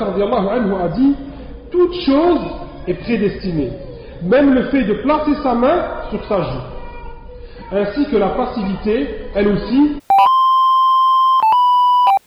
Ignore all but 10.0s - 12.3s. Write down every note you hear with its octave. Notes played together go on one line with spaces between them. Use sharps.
G5
B5
C6
A5
B5
G5